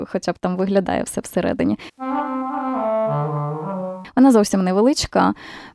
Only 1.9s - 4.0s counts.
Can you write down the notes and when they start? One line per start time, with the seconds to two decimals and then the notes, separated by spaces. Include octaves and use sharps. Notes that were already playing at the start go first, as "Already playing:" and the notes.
2.00 C4
2.13 D4
2.22 C4
2.43 C4
2.50 D4
2.57 C4
2.75 A3
3.07 D3
3.23 D#3
3.29 D3
3.50 D#3
3.64 G3
3.72 F#3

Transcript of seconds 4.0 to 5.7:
Вона зовсім невеличка,